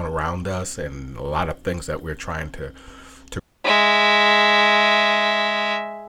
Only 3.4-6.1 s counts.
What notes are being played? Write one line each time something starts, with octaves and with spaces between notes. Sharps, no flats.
G#3 E5